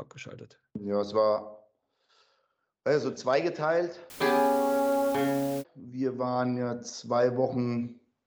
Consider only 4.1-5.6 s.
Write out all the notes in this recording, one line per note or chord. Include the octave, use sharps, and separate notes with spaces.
B3 C#4 G4 G#4
C#3